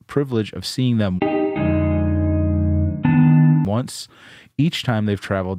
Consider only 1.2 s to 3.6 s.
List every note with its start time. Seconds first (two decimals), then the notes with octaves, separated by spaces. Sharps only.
1.22 D#4 G4
1.56 F2 D3 G#3 D#4
3.05 D#3 B3 D4 A5